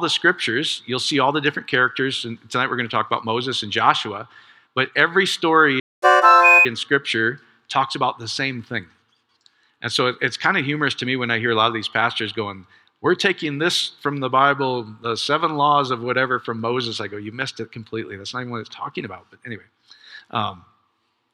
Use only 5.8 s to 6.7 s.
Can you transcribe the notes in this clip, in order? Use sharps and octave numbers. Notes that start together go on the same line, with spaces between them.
F#4 C5 D5
F4 C5 A5 E6
D#7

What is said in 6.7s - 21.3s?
in scripture talks about the same thing. And so it's kind of humorous to me when I hear a lot of these pastors going, we're taking this from the Bible, the seven laws of whatever from Moses. I go, you missed it completely. That's not even what it's talking about. But anyway. Um,